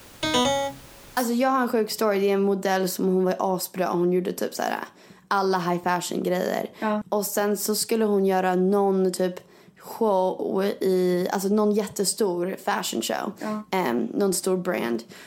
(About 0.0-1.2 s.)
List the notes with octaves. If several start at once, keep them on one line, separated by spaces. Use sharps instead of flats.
D#4
B3
C#4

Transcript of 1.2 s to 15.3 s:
Alltså jag har en sjuk story. Det är en modell som hon var asbra. Hon gjorde typ så här alla high fashion grejer. Ja. Och sen så skulle hon göra någon typ show i, alltså någon jättestor fashion show. Em, någon stor brand.